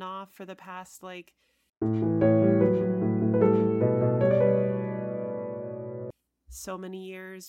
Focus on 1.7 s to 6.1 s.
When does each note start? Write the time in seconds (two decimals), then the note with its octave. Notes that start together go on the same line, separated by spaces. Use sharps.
1.82 A2
2.02 E3
2.21 A2 C#5
2.42 G3
2.61 F#3 B4
2.81 F#3
3.01 A2
3.21 A2
3.34 B4
3.40 G3 A4
3.60 G3
3.81 B2 B4
4.01 B2
4.21 G3 C#5
4.31 D5
4.40 G3 B4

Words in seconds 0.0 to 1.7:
off for the past like